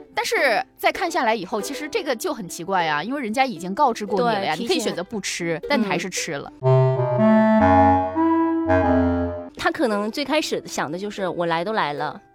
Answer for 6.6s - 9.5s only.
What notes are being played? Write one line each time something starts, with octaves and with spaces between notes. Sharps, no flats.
C3
B2
A3
F#2
E4
F#2
F2